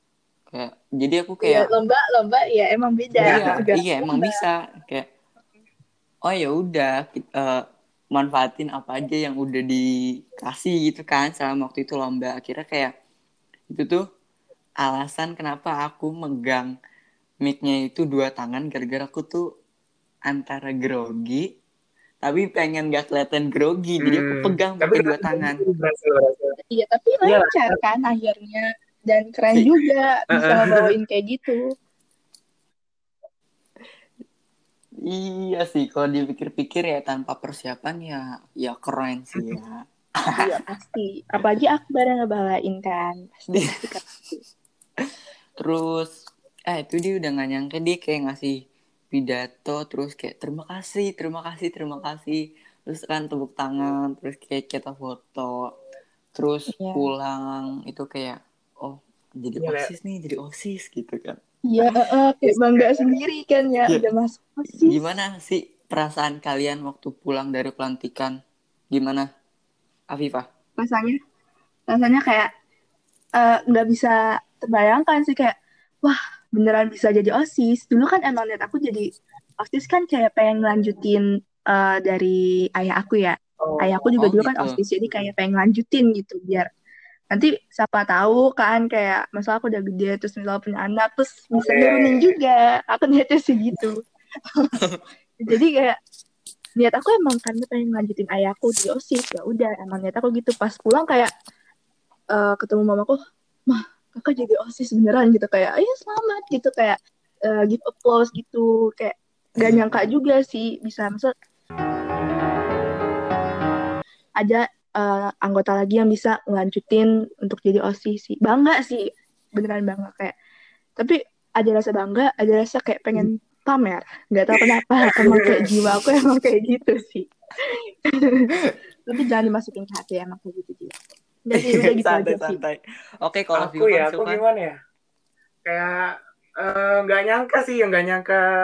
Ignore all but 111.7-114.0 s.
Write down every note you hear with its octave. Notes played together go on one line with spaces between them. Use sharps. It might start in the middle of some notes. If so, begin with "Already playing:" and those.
Already playing: E2
D#3 F#4
E2
D#4
E4
D#3 F#4
G#4
F#2 A4
D#3 G#4
F#2 F#4
D#3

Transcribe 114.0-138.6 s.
ada eh, anggota lagi yang bisa ngelanjutin untuk jadi osis sih. Bangga sih beneran bangga kayak tapi ada rasa bangga ada rasa kayak pengen pamer. Nggak tahu kenapa emang kayak jiwa aku emang kayak gitu sih. Tapi jangan dimasukin ke hati emang kayak gitu jiwa Nggak sih udah gitu aja santai, sih. santai. Oke, kalau aku ya aku gimana ya? Kayak eh, nggak nyangka sih yang nggak nyangka